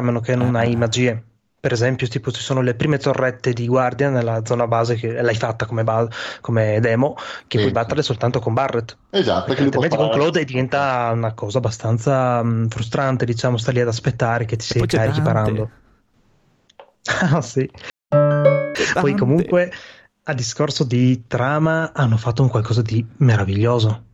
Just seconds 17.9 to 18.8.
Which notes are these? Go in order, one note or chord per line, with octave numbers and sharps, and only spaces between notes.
D3
G6
C#5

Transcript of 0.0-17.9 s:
meno che non Eh. hai magie. Per esempio, tipo, ci sono le prime torrette di guardia nella zona base che l'hai fatta come, ba- come demo, che Sì, puoi battere soltanto con Barret. Esatto, perché Altrimenti con Claude diventa una cosa abbastanza mh, frustrante, diciamo, stai lì ad aspettare che ti si c'è carichi parando. Ah, sì.